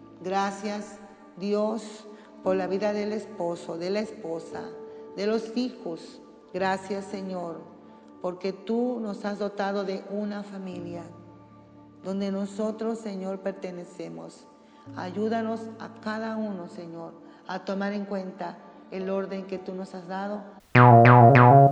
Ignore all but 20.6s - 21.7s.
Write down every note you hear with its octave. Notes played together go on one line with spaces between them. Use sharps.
B2
A#2
B2
A#2
C#3
B2
C#3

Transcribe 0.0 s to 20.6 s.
Gracias, Dios, por la vida del esposo, de la esposa, de los hijos. Gracias, Señor, porque tú nos has dotado de una familia donde nosotros, Señor, pertenecemos. Ayúdanos a cada uno, Señor, a tomar en cuenta el orden que tú nos has dado